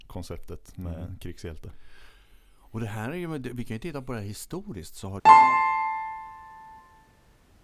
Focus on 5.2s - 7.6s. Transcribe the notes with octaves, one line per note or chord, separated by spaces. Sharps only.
A5 C6